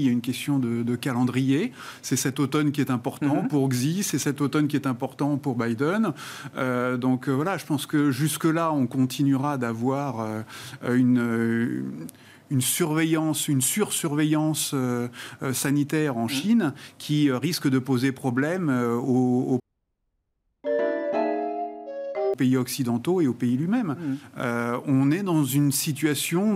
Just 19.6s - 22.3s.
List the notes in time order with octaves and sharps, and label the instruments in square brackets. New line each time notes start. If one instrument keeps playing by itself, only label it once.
[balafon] C#4 A#4 [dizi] D5
[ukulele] D4 E4 [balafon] F#4
[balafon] A#3 D#4 A5 [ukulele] G#4 E5 G#5 [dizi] F5
[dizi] C#5
[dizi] G4 [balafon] D#5 G5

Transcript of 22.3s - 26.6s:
pays occidentaux et aux pays lui-même. Mmh. on est dans une situation